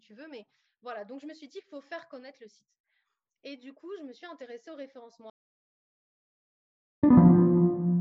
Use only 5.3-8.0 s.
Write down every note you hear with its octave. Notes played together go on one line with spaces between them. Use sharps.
D4
B3
F3